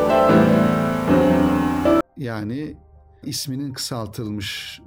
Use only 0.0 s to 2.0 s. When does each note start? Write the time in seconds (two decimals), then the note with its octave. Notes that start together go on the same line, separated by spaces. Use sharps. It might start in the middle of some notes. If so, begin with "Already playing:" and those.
Already playing: E2 D3 F#3 A3 G4 A4 B4 D5
0.10 C5 E5
0.29 A2 E3 G3 B3
1.07 E2 D3 F#3 C4
1.85 E4 D5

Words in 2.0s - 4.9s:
yani isminin kısaltılmış